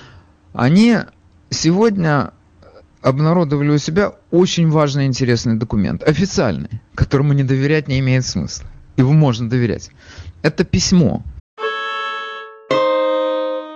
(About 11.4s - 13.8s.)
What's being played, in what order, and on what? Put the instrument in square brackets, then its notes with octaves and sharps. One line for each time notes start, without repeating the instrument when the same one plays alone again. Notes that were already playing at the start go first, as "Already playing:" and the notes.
[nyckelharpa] A4 C#5
[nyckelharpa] D#4 [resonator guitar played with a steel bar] C5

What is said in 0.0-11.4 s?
Они сегодня обнародовали у себя очень важный интересный документ, официальный, которому не доверять не имеет смысла. Его можно доверять. Это письмо,